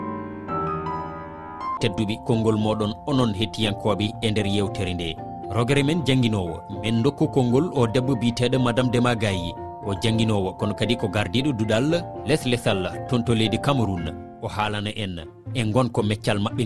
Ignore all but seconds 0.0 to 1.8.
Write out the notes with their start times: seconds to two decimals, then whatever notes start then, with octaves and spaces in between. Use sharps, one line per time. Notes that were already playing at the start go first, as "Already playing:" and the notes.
Already playing: G2 D#3 F#3 A3 B5 C6
0.48 E2 D#3 G3 E6
0.67 D#6
0.86 B5
1.61 C6